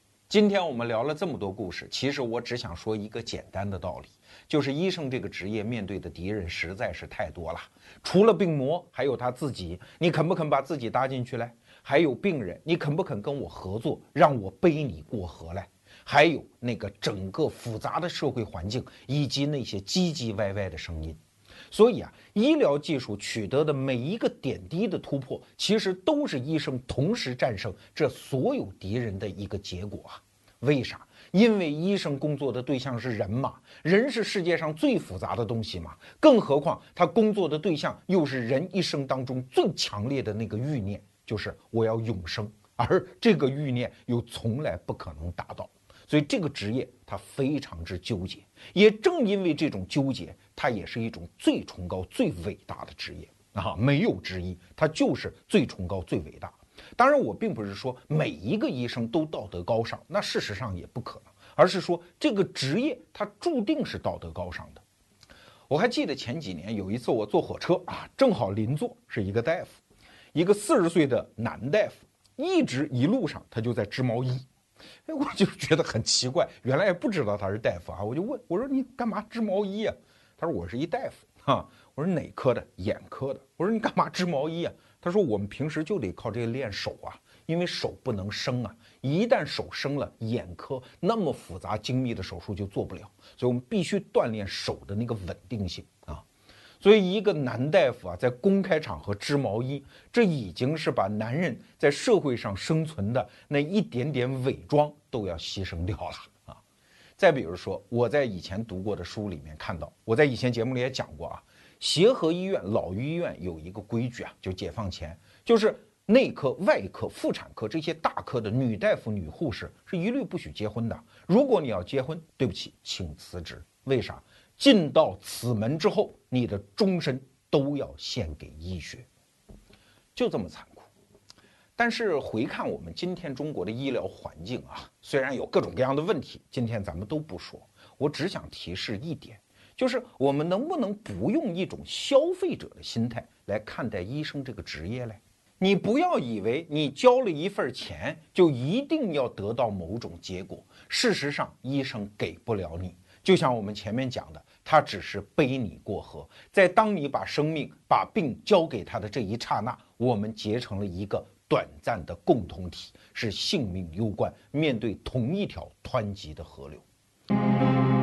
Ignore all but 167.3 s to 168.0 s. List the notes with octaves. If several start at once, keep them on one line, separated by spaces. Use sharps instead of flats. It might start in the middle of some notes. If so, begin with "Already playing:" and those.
Already playing: C3 F3 G#3
C4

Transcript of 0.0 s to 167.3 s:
今天我们聊了这么多故事，其实我只想说一个简单的道理，就是医生这个职业面对的敌人实在是太多了。除了病魔，还有他自己，你肯不肯把自己搭进去嘞？还有病人，你肯不肯跟我合作，让我背你过河嘞？还有那个整个复杂的社会环境，以及那些唧唧歪歪的声音。所以啊，医疗技术取得的每一个点滴的突破，其实都是医生同时战胜这所有敌人的一个结果啊！为啥？因为医生工作的对象是人嘛，人是世界上最复杂的东西嘛，更何况他工作的对象又是人一生当中最强烈的那个欲念，就是我要永生，而这个欲念又从来不可能达到。所以这个职业它非常之纠结，也正因为这种纠结，它也是一种最崇高、最伟大的职业啊，没有之一，它就是最崇高、最伟大。当然，我并不是说每一个医生都道德高尚，那事实上也不可能，而是说这个职业它注定是道德高尚的。我还记得前几年有一次我坐火车啊，正好邻座是一个大夫，一个四十岁的男大夫，一直一路上他就在织毛衣。哎，我就觉得很奇怪，原来也不知道他是大夫啊。我就问我说：“你干嘛织毛衣啊？”他说：“我是一大夫啊。”我说：“哪科的？眼科的。”我说：“你干嘛织毛衣啊？”他说：“我们平时就得靠这个练手啊，因为手不能生啊，一旦手生了，眼科那么复杂精密的手术就做不了，所以我们必须锻炼手的那个稳定性啊。”所以，一个男大夫啊，在公开场合织毛衣，这已经是把男人在社会上生存的那一点点伪装都要牺牲掉了啊！再比如说，我在以前读过的书里面看到，我在以前节目里也讲过啊，协和医院老医院有一个规矩啊，就解放前，就是内科、外科、妇产科这些大科的女大夫、女护士是一律不许结婚的。如果你要结婚，对不起，请辞职。为啥？进到此门之后，你的终身都要献给医学，就这么残酷。但是回看我们今天中国的医疗环境啊，虽然有各种各样的问题，今天咱们都不说。我只想提示一点，就是我们能不能不用一种消费者的心态来看待医生这个职业嘞？你不要以为你交了一份钱就一定要得到某种结果，事实上医生给不了你。就像我们前面讲的。他只是背你过河，在当你把生命、把病交给他的这一刹那，我们结成了一个短暂的共同体，是性命攸关，面对同一条湍急的河流。